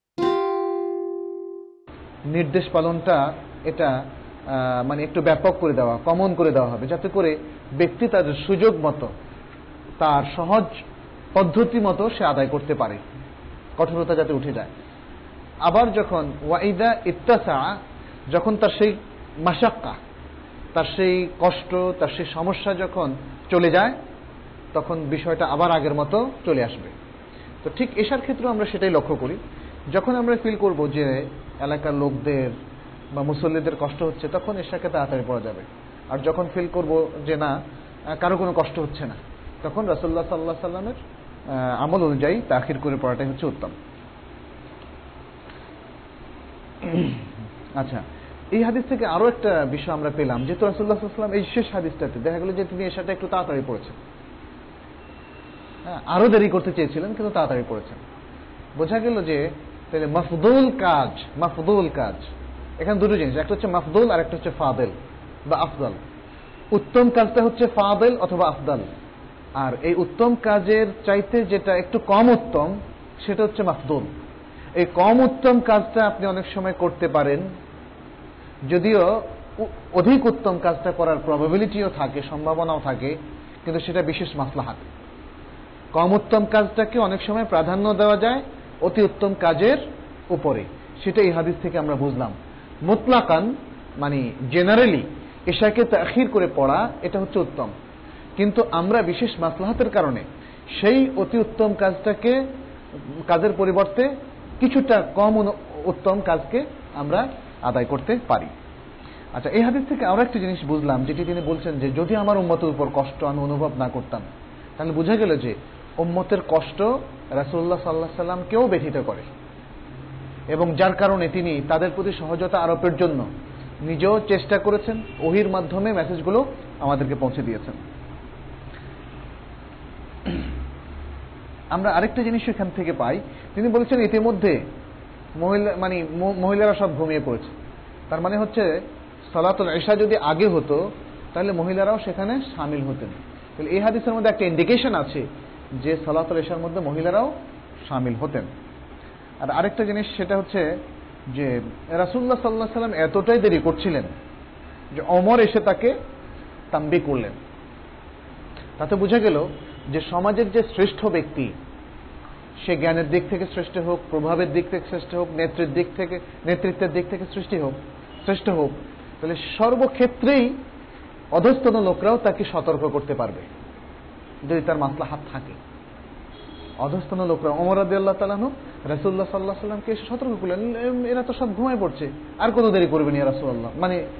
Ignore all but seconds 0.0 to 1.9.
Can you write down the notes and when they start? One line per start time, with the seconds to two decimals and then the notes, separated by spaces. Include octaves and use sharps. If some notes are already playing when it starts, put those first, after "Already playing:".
0.18 F4 G4